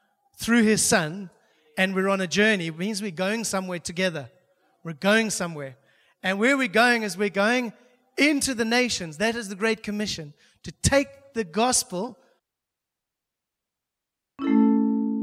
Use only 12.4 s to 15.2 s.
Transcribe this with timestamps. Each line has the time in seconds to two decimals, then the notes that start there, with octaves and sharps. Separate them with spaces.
14.39 C#4
14.42 E4
14.44 A4
14.47 A3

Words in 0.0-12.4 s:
through His Son, and we're on a journey. It means we're going somewhere together. We're going somewhere. And where we're going is we're going into the nations. That is the Great Commission to take the gospel,